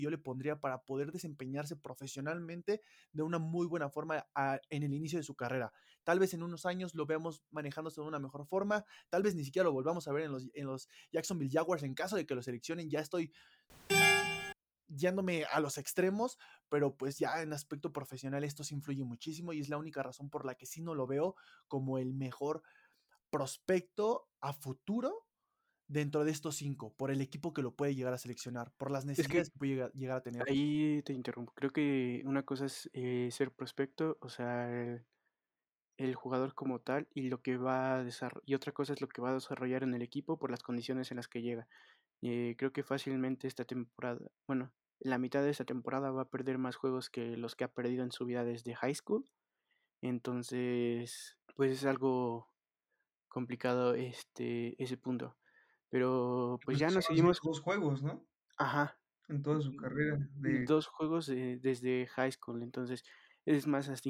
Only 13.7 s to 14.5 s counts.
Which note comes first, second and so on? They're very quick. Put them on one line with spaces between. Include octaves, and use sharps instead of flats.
G4 G5 G#5 F5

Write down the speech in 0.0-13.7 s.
yo le pondría para poder desempeñarse profesionalmente de una muy buena forma en el inicio de su carrera. Tal vez en unos años lo veamos manejándose de una mejor forma, tal vez ni siquiera lo volvamos a ver en los, en los Jacksonville Jaguars en caso de que lo seleccionen. Ya estoy